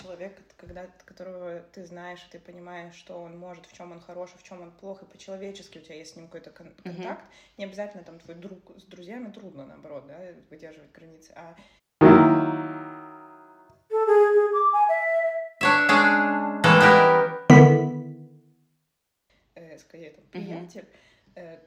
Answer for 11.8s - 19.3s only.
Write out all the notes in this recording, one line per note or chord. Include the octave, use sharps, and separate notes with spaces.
D#3 F#3 A#3 E4
A4
G#4
G#4
D6
G#5
E5
D4 C#5 E5
G#3 C#4 D4 G#4 C#5
E3 G3 G#3 A#3 A4 C#5
B3 E4 G4 A#4
D3 D#3 B3 E4 B6